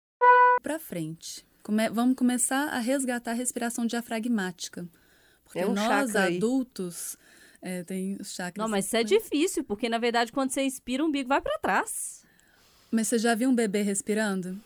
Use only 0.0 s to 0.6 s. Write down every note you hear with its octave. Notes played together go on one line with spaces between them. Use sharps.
B4